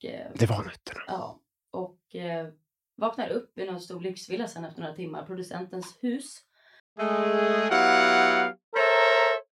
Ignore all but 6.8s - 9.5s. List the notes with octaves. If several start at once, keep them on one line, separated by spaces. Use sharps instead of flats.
G#3 A3 G#4
F#3 B3 E4 G4 F5 F#5
A4 A#4 C5 C#5 E5 A#5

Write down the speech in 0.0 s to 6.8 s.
Eh, Det var nötterna. ja, och eh, vaknar upp i någon stor lyxvilla sen efter några timmar, producentens hus.